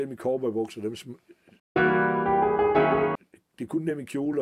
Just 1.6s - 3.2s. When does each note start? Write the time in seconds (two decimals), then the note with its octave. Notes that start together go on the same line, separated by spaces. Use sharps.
1.76 E3 G3 A#3 F#4
2.26 G4
2.42 G#4
2.59 G#4
2.75 D#3 F#3 A#3 C#4 E4 G#4
2.92 G#4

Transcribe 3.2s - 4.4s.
det er kun dem i kjole